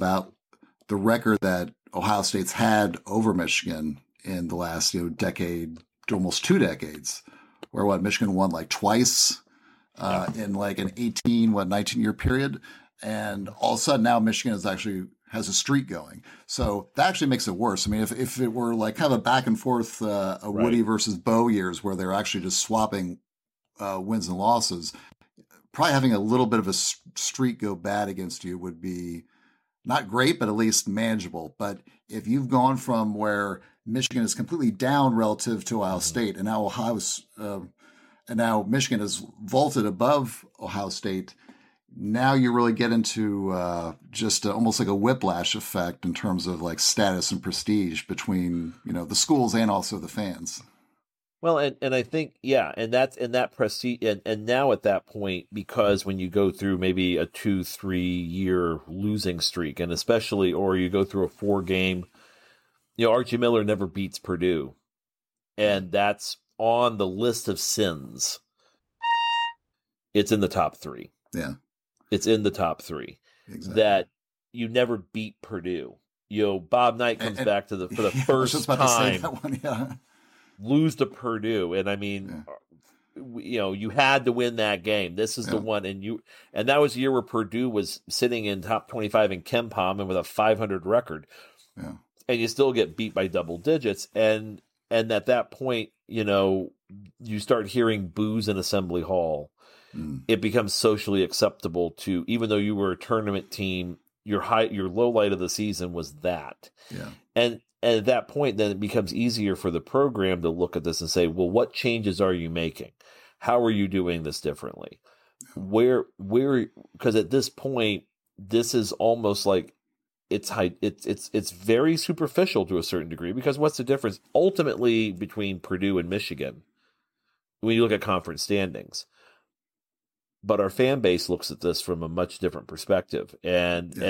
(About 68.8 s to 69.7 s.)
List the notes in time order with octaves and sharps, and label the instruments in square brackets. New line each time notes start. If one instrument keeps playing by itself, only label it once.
[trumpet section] A#5